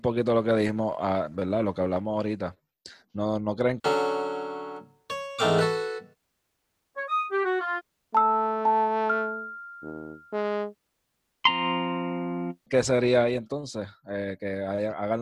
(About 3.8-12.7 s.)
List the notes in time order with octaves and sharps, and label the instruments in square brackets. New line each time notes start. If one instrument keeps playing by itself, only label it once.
[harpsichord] D3 F#3 C#4
C#5
E2 G#2 A3 C4 F5 D6
F#4 A4 B4
[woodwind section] C#5
D#6
G4
F#4
F4
[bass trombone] A3 [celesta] A5 E6
[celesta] A5
F6
[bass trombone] D#2
G#3
[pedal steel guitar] F3 C4 A#5 C6